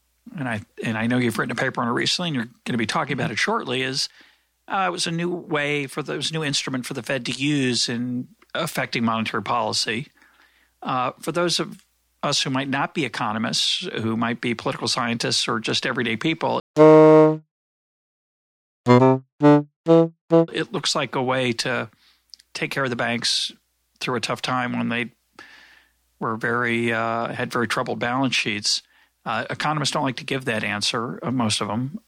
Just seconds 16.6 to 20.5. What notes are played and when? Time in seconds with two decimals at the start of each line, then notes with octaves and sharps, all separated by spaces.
16.78 D#3
18.88 B2
19.00 C3
19.43 D3
19.88 E3
20.32 E3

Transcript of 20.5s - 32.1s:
it looks like a way to take care of the banks through a tough time when they were very uh, had very troubled balance sheets. Uh, economists don't like to give that answer, uh, most of them.